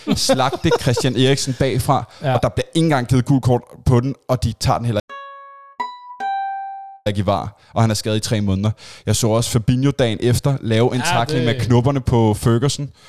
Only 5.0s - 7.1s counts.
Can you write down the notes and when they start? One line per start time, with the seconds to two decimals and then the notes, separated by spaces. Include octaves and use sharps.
5.09 C#5
5.80 B5
6.20 G5